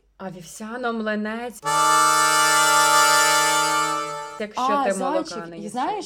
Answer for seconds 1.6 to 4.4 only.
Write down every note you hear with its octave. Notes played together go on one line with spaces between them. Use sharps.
D#3 A4 D5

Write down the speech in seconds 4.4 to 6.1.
якщо а, ти молока не їсиш. Знаєш